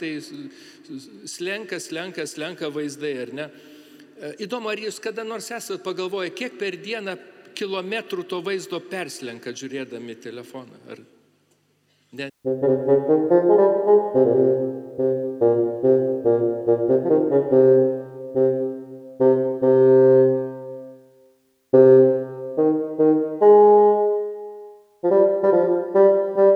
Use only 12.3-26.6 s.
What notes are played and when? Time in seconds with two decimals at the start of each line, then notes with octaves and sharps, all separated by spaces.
12.46 C3
12.62 C#3
12.67 C3
12.88 C#3
13.09 D#3
13.30 F3
13.49 G#3
13.58 G3
13.87 G#3
14.15 C3
14.25 A#2
14.35 C3
14.98 C3
15.41 A#2
15.83 C3
16.25 A#2
16.67 A#2
16.89 C3
17.04 F3
17.10 D#3
17.31 C#3
17.51 C3
18.35 C3
19.20 C3
19.63 C3
21.73 C3
22.58 D#3
22.99 D#3
23.42 G#3
25.04 F3
25.10 G3
25.43 G3
25.52 F3
25.95 G3
26.37 G3